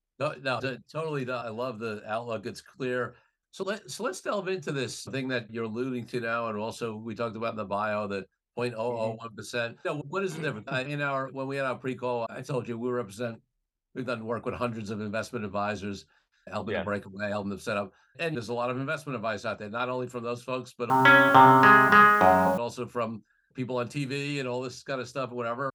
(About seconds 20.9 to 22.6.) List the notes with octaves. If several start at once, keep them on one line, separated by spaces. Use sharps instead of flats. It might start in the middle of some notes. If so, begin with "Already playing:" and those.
Already playing: C3
C#4
C3
G#3
G#3
F#2